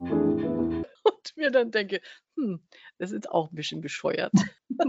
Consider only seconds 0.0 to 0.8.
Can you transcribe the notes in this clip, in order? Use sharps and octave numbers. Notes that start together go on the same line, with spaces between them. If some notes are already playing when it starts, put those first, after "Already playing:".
Already playing: F2
E3 A3 D4 G#4
A2
E3 B3 E4
E2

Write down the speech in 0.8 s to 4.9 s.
und mir dann denke, hm, das ist auch ein bisschen bescheuert.